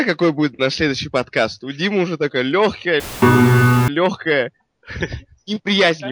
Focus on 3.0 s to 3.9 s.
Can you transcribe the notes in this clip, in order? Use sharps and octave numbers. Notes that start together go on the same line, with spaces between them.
B2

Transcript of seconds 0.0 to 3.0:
какой будет наш следующий подкаст? У Димы уже такая легкая,